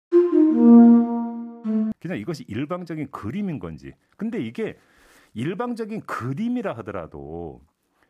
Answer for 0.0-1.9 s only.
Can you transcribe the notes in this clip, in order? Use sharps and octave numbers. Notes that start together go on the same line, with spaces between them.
F4
D#4
A#3
A3